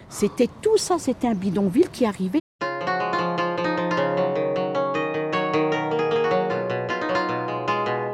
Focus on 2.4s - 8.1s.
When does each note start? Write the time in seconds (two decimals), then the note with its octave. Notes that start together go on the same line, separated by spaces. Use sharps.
2.61 C#3 F4
2.81 F3
2.87 F#4
3.00 G#3
3.13 F4
3.19 F3
3.38 F3 F4
3.58 F3
3.64 D#4
3.77 F3
3.91 F4
3.97 C#3
4.17 F#3
4.35 D#3
4.56 F#3
4.75 C#4
4.94 D#3 D#5
5.14 D#3
5.33 F#3 C#5
5.53 D#3
5.72 B2 A#4
5.91 A#3
5.99 G#4
6.11 A#3 G#4
6.24 F#4
6.31 F#3
6.50 B2 F4
6.70 B2
6.89 B2 F4
7.01 D#4
7.09 F#3
7.15 F4
7.29 B2
7.48 G#3
7.68 G#3 F4
7.86 B2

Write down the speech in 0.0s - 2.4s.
C'était tout ça, c'était un bidonville qui arrivait.